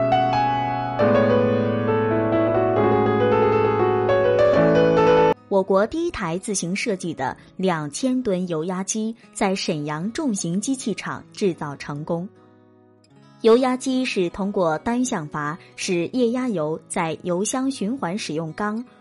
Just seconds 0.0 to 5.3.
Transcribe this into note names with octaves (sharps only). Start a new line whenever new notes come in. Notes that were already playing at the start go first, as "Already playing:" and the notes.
Already playing: B2 G#3 C#4 E5
F#5
G#5
A2 G#3 B3 D5
C#5
B4
A4
E4
E4
E4
F#4
A2 G#3 C#4 G#4
F#4
G#4
G#4
B4
A4
G#4
A4
G#4
F#4
C#5
B4
D5
E3 A3 C#4 D5
B4
A4
B4
A4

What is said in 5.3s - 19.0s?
我国第一台自行设计的两千吨油压机在沈阳重型机器厂制造成功。油压机是通过单向阀使液压油在油箱循环使用缸